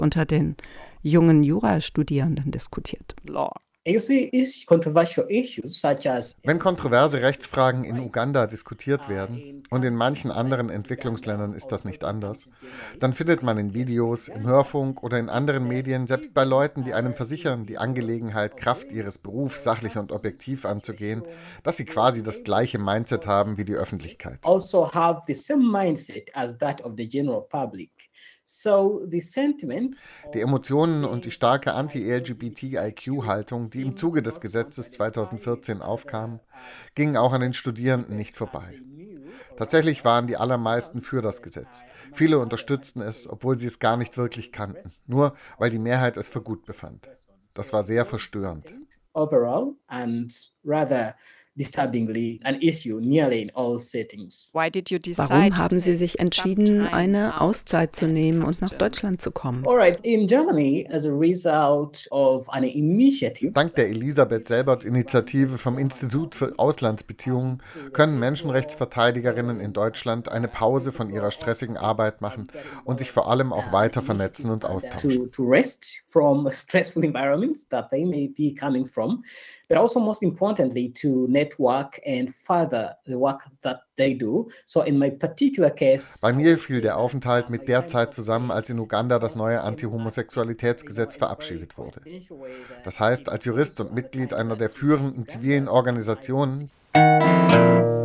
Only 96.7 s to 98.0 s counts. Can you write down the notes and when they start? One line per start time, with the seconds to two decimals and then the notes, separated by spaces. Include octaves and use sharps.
96.95 D#3 F#5
97.21 F2 E4
97.49 A#2 A#3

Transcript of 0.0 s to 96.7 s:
unter den jungen Jurastudierenden diskutiert? Law. Wenn kontroverse Rechtsfragen in Uganda diskutiert werden, und in manchen anderen Entwicklungsländern ist das nicht anders, dann findet man in Videos, im Hörfunk oder in anderen Medien, selbst bei Leuten, die einem versichern, die Angelegenheit Kraft ihres Berufs sachlich und objektiv anzugehen, dass sie quasi das gleiche Mindset haben wie die Öffentlichkeit. Also have the same mindset as that of the general public. Die Emotionen und die starke Anti-LGBTIQ-Haltung, die im Zuge des Gesetzes 2014 aufkamen, gingen auch an den Studierenden nicht vorbei. Tatsächlich waren die allermeisten für das Gesetz. Viele unterstützten es, obwohl sie es gar nicht wirklich kannten, nur weil die Mehrheit es für gut befand. Das war sehr verstörend. Overall and rather disturbingly an issue nearly in all settings. Warum haben Sie sich entschieden, eine Auszeit zu nehmen und nach Deutschland zu kommen? in Germany as a result of an initiative. Dank der Elisabeth Selbert Initiative vom Institut für Auslandsbeziehungen können Menschenrechtsverteidigerinnen in Deutschland eine Pause von ihrer stressigen Arbeit machen und sich vor allem auch weiter vernetzen und austauschen. To, to rest from stressful environments that they may be coming from but also most importantly to network and further the work that they do. So in my particular case, Bei mir fiel der Aufenthalt mit der Zeit zusammen, als in Uganda das neue Anti-Homosexualitätsgesetz verabschiedet wurde. Das heißt, als Jurist und Mitglied einer der führenden zivilen Organisationen